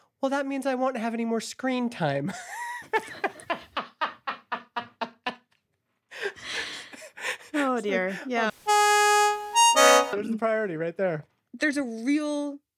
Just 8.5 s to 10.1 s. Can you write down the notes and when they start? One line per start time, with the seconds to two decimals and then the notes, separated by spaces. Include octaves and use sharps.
8.68 G#4
9.55 A#5
9.76 B3 C#4 D#5